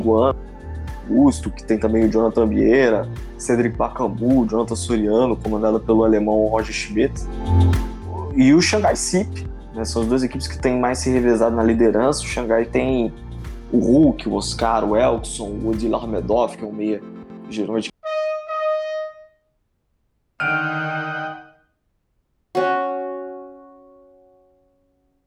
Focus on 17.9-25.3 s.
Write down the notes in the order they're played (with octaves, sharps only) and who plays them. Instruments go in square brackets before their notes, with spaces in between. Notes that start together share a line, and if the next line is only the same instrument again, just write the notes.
[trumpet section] D#5
D#5
[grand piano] D3 D7 D#7 [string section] D#3 [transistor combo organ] D#5 F#5 G5 [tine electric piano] F6
[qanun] C#4 F#4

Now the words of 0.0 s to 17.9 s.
Guan, Gusto, que tem também o Jonathan Vieira, Cedric Bakambu, Jonathan Soriano, comandado pelo alemão Roger Schmidt, e o Shanghai SIP. Né? São as duas equipes que têm mais se revezado na liderança. O Xangai tem o Hulk, o Oscar, o Elkson, o Odile Armedov, que é um meia geralmente